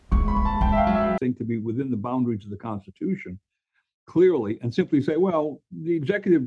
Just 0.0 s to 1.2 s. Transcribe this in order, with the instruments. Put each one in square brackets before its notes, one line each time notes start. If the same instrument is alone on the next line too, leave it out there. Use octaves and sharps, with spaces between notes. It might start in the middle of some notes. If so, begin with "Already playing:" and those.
[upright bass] G#3 [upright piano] C#6
[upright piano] B5
[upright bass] G#3
[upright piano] A5
[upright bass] G#3 [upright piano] G5
[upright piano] E5
F5
[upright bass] F#3
[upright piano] E5